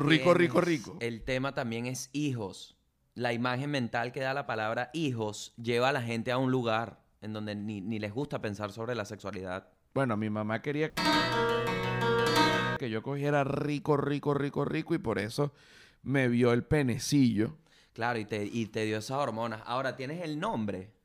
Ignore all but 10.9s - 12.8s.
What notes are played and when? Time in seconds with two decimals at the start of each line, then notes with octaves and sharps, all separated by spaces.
10.97 F#3 E4
11.05 D#4
11.12 B2 E4
11.32 A#3
11.49 B2
11.67 F#3
11.83 B2
12.01 A#3
12.18 B2
12.26 E4
12.35 F#3 D#4
12.53 B2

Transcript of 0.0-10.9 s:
rico, rico, rico. El tema también es hijos. La imagen mental que da la palabra hijos lleva a la gente a un lugar en donde ni, ni les gusta pensar sobre la sexualidad. Bueno, mi mamá quería